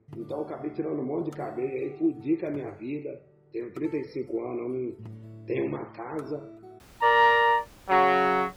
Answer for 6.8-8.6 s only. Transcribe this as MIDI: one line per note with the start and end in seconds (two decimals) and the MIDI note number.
7.01 7.57 70
7.01 7.57 74
7.01 7.57 82
7.88 8.43 49
7.88 8.43 54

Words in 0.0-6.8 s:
Então eu acabei tirando um monte de cadeia aí, fudi com a minha vida. Tenho 35 anos, eu não tenho uma casa,